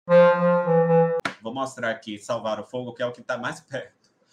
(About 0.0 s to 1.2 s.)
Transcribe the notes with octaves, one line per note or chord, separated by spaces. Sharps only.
F3
F3
E3
E3